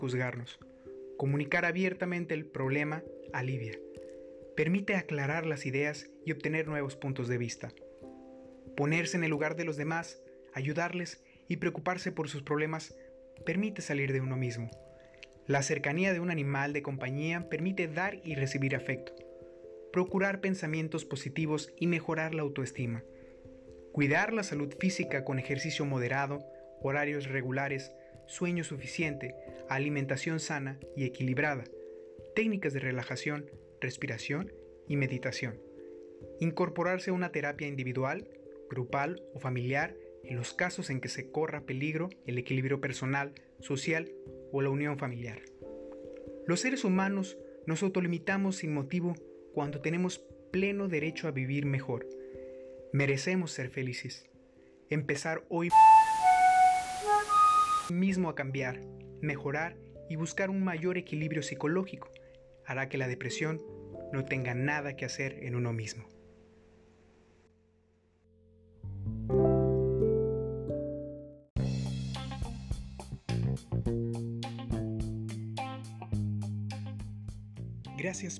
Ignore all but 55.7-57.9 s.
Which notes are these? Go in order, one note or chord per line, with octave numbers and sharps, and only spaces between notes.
A5
F#5
G#4
D#6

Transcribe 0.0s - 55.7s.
juzgarnos. Comunicar abiertamente el problema alivia. Permite aclarar las ideas y obtener nuevos puntos de vista. Ponerse en el lugar de los demás, ayudarles y preocuparse por sus problemas permite salir de uno mismo. La cercanía de un animal de compañía permite dar y recibir afecto procurar pensamientos positivos y mejorar la autoestima. Cuidar la salud física con ejercicio moderado, horarios regulares, sueño suficiente, alimentación sana y equilibrada, técnicas de relajación, respiración y meditación. Incorporarse a una terapia individual, grupal o familiar en los casos en que se corra peligro el equilibrio personal, social o la unión familiar. Los seres humanos nos autolimitamos sin motivo cuando tenemos pleno derecho a vivir mejor. Merecemos ser felices. Empezar hoy